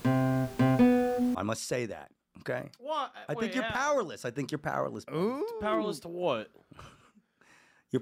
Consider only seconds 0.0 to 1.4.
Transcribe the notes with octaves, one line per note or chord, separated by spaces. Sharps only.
C3
C3
B3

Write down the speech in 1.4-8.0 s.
I must say that. Okay. What? I think you're powerless. I think you're powerless. Ooh. Powerless to what? You're.